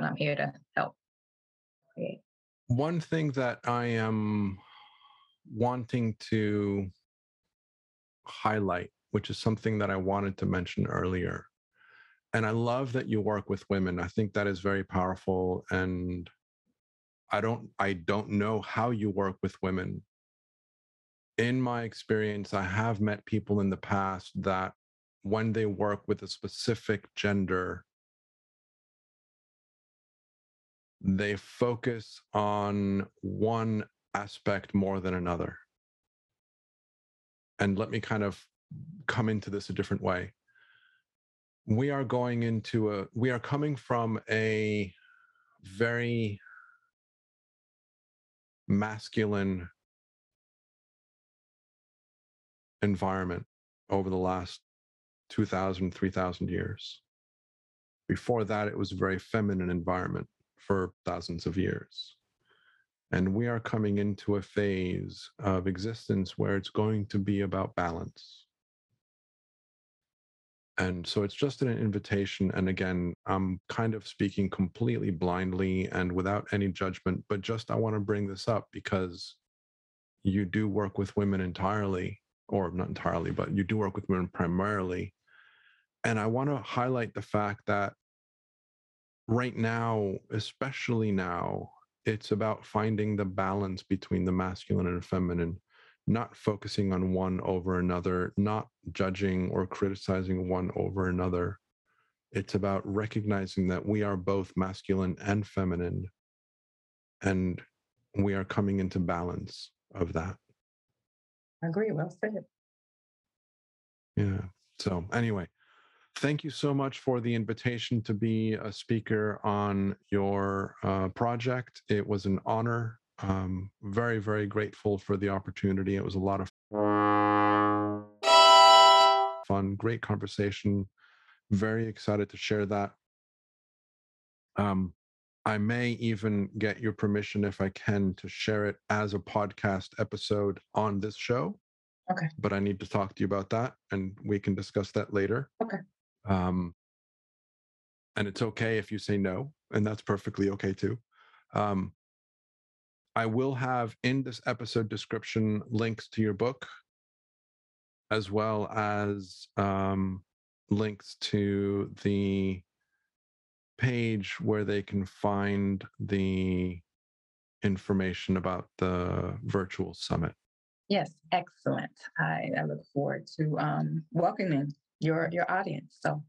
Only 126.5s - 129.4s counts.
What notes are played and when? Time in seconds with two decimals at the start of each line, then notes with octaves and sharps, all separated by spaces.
126.74 G#2
128.24 G4 E5 B5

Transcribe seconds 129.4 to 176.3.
fun. Great conversation. Very excited to share that. Um, I may even get your permission if I can to share it as a podcast episode on this show. Okay. But I need to talk to you about that and we can discuss that later. Okay. Um, and it's okay if you say no, and that's perfectly okay too. Um, I will have in this episode description links to your book, as well as um, links to the page where they can find the information about the virtual summit. Yes, excellent. I, I look forward to um, welcoming your your audience. So